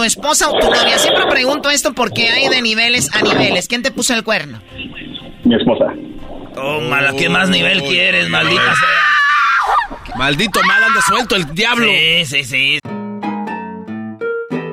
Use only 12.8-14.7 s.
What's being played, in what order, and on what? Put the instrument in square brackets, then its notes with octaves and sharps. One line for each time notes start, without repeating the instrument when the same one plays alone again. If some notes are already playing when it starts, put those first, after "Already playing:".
[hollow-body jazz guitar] A#2 G#3
G#3 A#3 D#4 G#5 B5
F#2 A3 A5 A#5
A2
A#4
E2 B3 G4 A4 D#5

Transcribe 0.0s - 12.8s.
esposa o tu novia? Siempre pregunto esto porque hay de niveles a niveles. ¿Quién te puso el cuerno? Mi esposa. Oh, mala, ¿qué más nivel quieres, maldita sea? Maldito mal anda suelto el diablo. Sí, sí, sí,